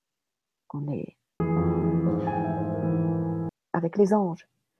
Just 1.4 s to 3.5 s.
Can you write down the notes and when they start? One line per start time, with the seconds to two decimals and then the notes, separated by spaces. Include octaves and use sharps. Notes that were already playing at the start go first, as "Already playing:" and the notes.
Already playing: F2 E3 G#4
1.56 F2
1.81 E3 G#4
2.06 G#2 C5
2.27 G#5
2.32 E3 G5
2.44 E5
2.57 G#2 C5
2.74 A#4
2.83 E3